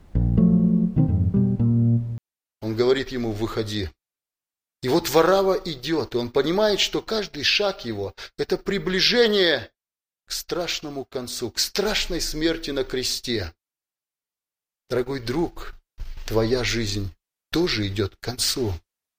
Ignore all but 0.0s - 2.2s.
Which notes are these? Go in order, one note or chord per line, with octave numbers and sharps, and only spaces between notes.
A#1
F3 F#3 A3
B2 D#3 C4
F2 G#2
B2 G3
A#2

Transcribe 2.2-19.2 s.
он говорит ему, выходи. И вот Варава идет, и он понимает, что каждый шаг его– это приближение к страшному концу, к страшной смерти на кресте. Дорогой друг, твоя жизнь тоже идет к концу.